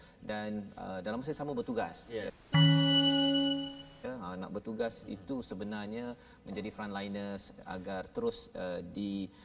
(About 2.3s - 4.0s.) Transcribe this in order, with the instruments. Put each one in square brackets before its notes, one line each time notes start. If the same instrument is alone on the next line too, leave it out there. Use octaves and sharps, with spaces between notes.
[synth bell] D#3 B6 [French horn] C#4 [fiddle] F#6